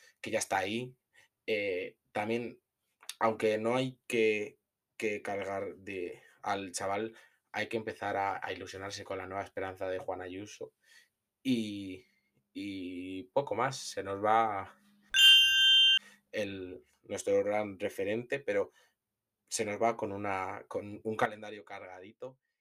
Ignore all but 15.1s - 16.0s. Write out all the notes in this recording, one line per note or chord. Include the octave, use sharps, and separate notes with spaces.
G6 F7 G7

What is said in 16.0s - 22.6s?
el, nuestro gran referente, pero se nos va con, una, con un calendario cargadito